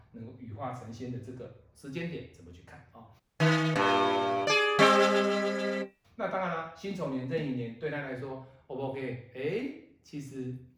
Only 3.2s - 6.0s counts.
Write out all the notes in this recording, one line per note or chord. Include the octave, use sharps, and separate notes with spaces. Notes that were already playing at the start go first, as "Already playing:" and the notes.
D#3
G2 A#2
G#4 D5
G3 C4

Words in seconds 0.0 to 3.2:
能够羽化成仙的这个时间点怎么去看啊？